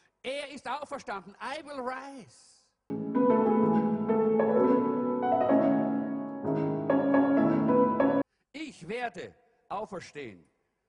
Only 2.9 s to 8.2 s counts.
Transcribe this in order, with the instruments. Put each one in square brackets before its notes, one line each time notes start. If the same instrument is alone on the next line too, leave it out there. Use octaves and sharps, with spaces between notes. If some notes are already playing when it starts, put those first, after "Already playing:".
Already playing: [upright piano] A2 E3 G#3 C#4
B3 B4
A3 A4
G#4
G#2 E3 A3
A3 A4
C#5
B4
B2 F#3 C#4 A4
B3 B4
F#5
E5
D#5
D#3 A3 C#4 E4 C#5
G#2 D#3 G#3 C#4 E4
C#4 C#5
C#4 C#5
E2 D#3 A3 E4 E5
B3 B4
C#4 C#5